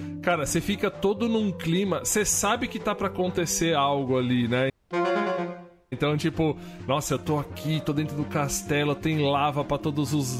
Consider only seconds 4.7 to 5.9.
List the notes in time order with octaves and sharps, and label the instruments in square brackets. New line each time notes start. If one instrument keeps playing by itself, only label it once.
[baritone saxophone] F3 [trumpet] F4
[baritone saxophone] F#3
G#3
F#3
F3